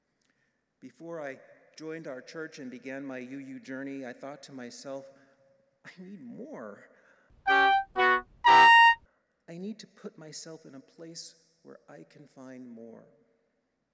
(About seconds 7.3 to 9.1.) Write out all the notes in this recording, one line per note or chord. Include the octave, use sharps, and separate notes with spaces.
C#4 G4 G5
B3 F#4
B3 E4 G4 A#5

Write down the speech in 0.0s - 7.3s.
Before I joined our church and began my UU journey, I thought to myself, I need more.